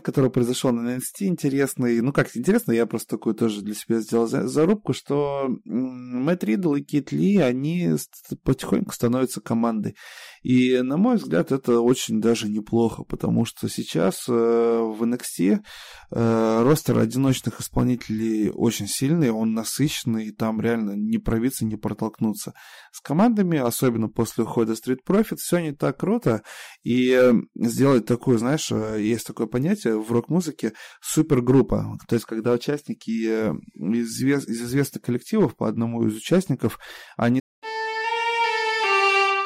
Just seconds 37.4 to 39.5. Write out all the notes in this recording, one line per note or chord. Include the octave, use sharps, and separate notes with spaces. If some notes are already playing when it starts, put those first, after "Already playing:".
A4
A#4
A4
G4